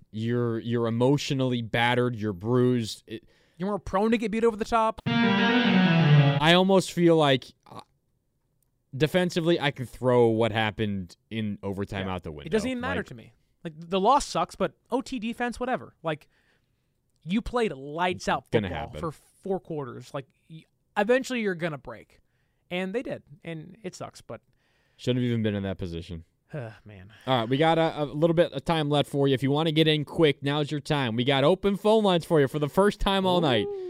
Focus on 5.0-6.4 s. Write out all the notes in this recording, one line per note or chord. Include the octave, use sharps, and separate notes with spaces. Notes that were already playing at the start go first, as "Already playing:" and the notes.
A#3
G3
A#3
B3
A#3
G3
F#3
E3
D3
C#3